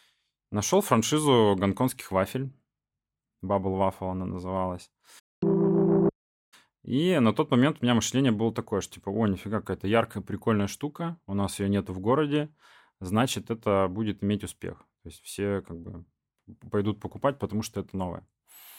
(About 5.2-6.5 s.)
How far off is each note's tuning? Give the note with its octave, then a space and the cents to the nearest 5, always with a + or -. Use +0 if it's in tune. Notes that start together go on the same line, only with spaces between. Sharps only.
E3 +25 G3 +0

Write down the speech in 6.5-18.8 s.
И на тот момент у меня мышление было такое, что типа, о, нифига, какая-то яркая, прикольная штука, у нас ее нету в городе, значит, это будет иметь успех. То есть все как бы пойдут покупать, потому что это новое.